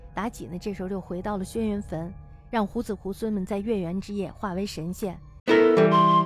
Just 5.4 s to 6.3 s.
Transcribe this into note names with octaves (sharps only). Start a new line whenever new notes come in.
B3 E4 A4 A#4
E3 G3
C6